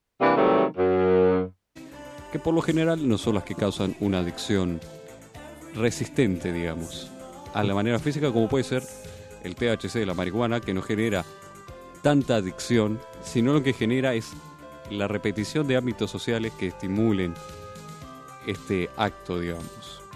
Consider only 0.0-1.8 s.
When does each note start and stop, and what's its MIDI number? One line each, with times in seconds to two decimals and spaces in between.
0.21 0.34 48
0.21 0.34 52
0.21 0.34 55
0.21 0.34 58
0.21 0.34 62
0.36 0.64 48
0.36 0.64 51
0.36 0.64 52
0.36 0.64 54
0.36 0.64 55
0.36 0.64 57
0.77 1.41 42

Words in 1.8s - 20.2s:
que por lo general no son las que causan una adicción resistente, digamos, a la manera física como puede ser el THC de la marihuana, que no genera tanta adicción, sino lo que genera es la repetición de ámbitos sociales que estimulen este acto, digamos.